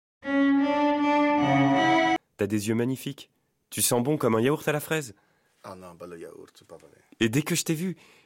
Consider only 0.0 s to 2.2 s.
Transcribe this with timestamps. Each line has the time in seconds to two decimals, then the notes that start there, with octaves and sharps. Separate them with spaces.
0.23 C#4
0.60 D4
0.99 D4
1.39 C#3 F#5
1.73 E4 F#5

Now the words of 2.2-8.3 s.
T'as des yeux magnifiques. Tu sens bon comme un yaourt à la fraise. Ah non, bah le yaourt, c'est pas vrai. Et dès que je t'ai vu,